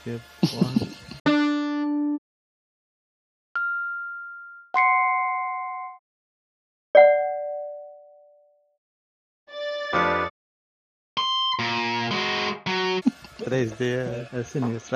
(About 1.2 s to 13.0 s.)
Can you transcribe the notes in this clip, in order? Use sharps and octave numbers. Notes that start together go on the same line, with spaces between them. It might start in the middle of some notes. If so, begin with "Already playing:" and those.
D4
F6
F#5 C6 C7 C#7
D5 F#5
D5 A6
F2 F3 D4 G4 B4 D6 D#6 C#7
C6
A#2
G#3 F#4
F#3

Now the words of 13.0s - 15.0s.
3D é, é sinistro.